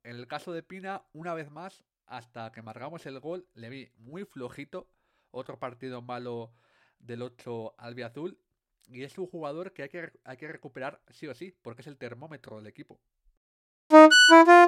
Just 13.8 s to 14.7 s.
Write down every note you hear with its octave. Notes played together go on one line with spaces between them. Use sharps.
D#4
F#6
E4
F4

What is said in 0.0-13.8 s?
En el caso de Pina, una vez más, hasta que marcamos el gol, le vi muy flojito. Otro partido malo del 8 albiazul. Y es un jugador que hay, que hay que recuperar sí o sí, porque es el termómetro del equipo.